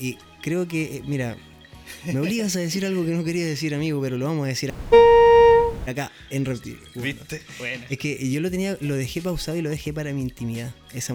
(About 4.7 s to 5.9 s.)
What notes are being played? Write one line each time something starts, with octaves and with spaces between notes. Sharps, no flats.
A#4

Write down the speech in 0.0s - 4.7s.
Y creo que, eh, mira, me obligas a decir algo que no quería decir, amigo, pero lo vamos a decir